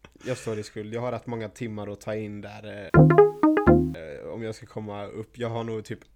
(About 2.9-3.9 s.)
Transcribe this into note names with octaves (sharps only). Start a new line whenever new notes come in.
D#2 D#3 C4 F4
F4
G#4
D#4
G#4
D#2 D#3 C4 F4